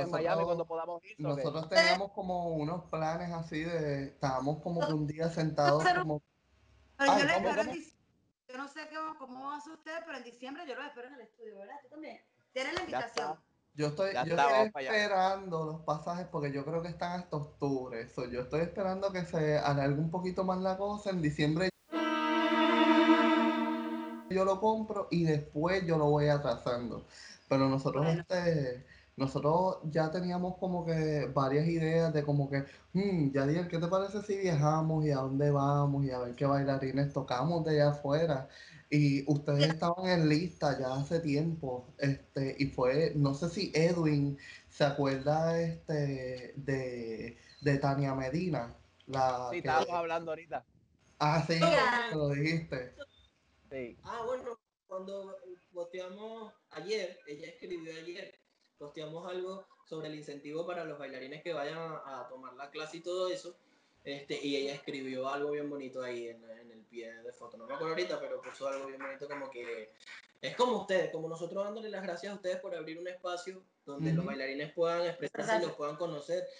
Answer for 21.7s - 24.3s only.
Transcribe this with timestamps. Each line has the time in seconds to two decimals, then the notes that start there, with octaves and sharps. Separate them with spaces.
21.93 A#3 D#4 E4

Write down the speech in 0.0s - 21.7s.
Miami cuando podamos ir. Nosotros teníamos como unos planes así de, estábamos como que un día sentados como... yo, no sé cómo, va a ser usted, pero en diciembre yo lo espero en el estudio, ¿verdad? Tú también. Tienes la invitación. Yo estoy, yo estoy esperando los pasajes porque yo creo que están hasta octubre. yo estoy esperando que se alargue un poquito más la cosa. En diciembre